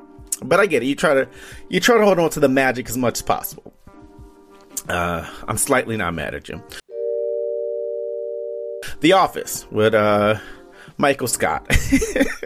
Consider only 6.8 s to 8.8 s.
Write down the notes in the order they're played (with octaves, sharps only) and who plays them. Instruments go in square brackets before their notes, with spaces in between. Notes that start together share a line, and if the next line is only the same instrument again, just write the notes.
[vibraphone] G4 A#4 D5